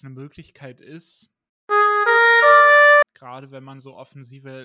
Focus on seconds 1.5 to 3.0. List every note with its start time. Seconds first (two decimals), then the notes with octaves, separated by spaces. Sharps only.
1.70 G#4
2.06 A#4
2.43 D5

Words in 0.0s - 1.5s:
eine Möglichkeit ist,